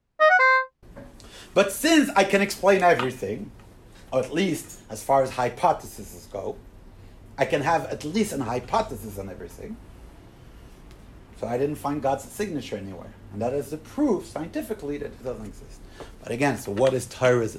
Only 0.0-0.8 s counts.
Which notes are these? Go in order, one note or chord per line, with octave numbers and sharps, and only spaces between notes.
D#5
F#5
C5